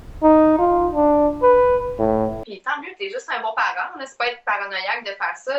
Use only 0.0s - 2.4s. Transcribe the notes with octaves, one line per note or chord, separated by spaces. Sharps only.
D#4
F4
D4
B4
A2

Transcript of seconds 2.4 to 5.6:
Puis tant mieux, t'es juste un bon parent. Là. C'est pas être paranoïaque de faire ça.